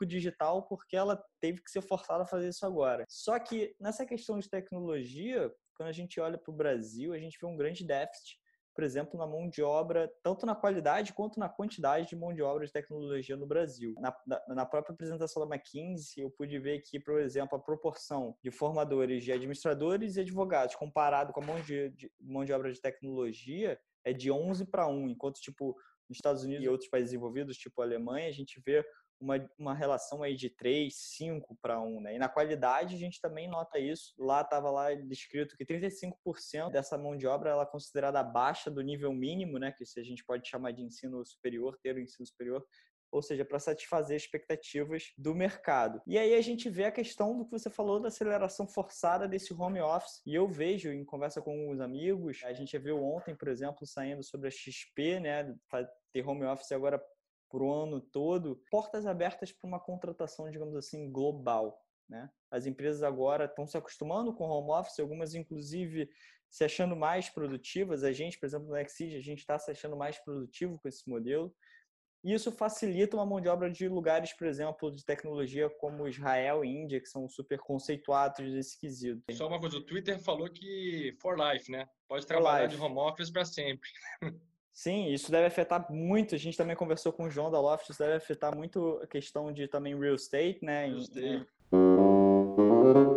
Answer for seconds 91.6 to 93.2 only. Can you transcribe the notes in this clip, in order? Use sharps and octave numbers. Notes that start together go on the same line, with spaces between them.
F#2
G2
G#2
A#2
C3
C#3